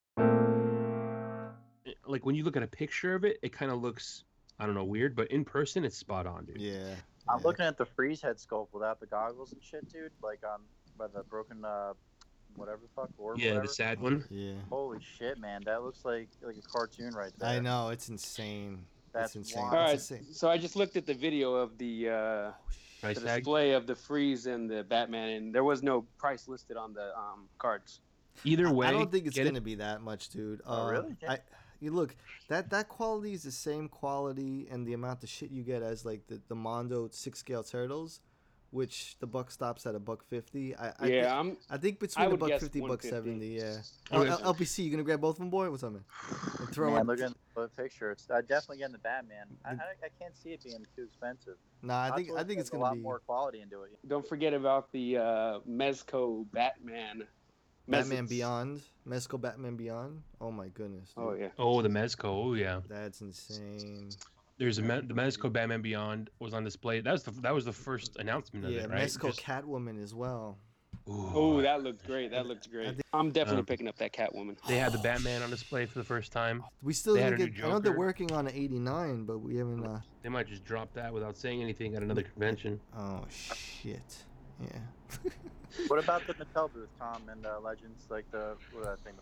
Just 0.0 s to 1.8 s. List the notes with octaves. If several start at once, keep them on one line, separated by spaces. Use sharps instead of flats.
A#2 A3 A#3 C4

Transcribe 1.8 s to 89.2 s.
like when you look at a picture of it, it kind of looks I don't know weird, but in person it's spot on, dude. Yeah. I'm yeah. looking at the freeze head sculpt without the goggles and shit, dude. Like on by the broken uh, whatever the fuck or Yeah, whatever. the sad one. Yeah. Holy shit, man! That looks like like a cartoon right there. I know. It's insane. That's it's insane. All right, It's insane. so I just looked at the video of the uh, Price the tag. display of the freeze and the Batman, and there was no price listed on the um, cards. Either way, I don't think it's gonna it. be that much, dude. Oh, Uh, really? I, you look that that quality is the same quality and the amount of shit you get as like the the Mondo six scale turtles, which the buck stops at a buck fifty. I, I Yeah, think, I'm- I think between I a would buck fifty, buck seventy. Yeah. Okay. L- L- LPC, you gonna grab both of them, boy? What's up, man? And throw Man, in- look at the picture. It's uh, definitely getting the Batman. I, I, I can't see it being too expensive. Nah, I Hot think I think it's gonna a lot be more quality into it. Don't forget about the uh, Mezco Batman. Batman Mezits. Beyond, Mezco Batman Beyond. Oh my goodness. dude. Oh yeah. Oh, the Mezco. Oh yeah. That's insane. There's a Me- the Mezco Batman Beyond was on display. That was the that was the first announcement of Yeah, it, right? Mezco Just- Catwoman as well. Oh, that looked great. That looked great. I'm definitely Um, picking up that Catwoman. They had the Batman on display for the first time. We still They had didn't a get. new I know they're working on an '89, but we haven't. Uh, They might just drop that without saying anything at another convention. oh shit. Yeah. What about the Mattel booth, Tom, and uh, Legends, like the what that thing, the